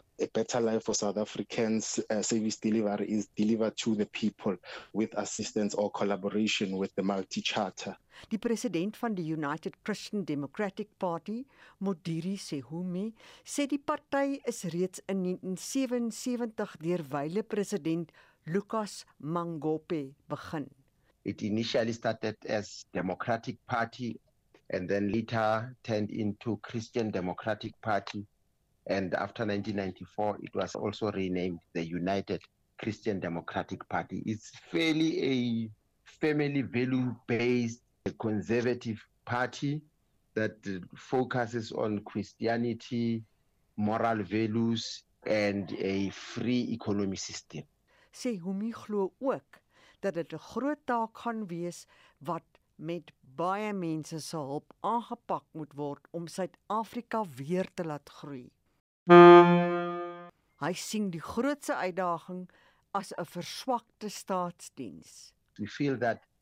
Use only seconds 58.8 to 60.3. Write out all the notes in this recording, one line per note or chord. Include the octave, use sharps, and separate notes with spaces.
F3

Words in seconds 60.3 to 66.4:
Hy sien die grootste uitdaging as 'n verswakte staatsdiens. We feel that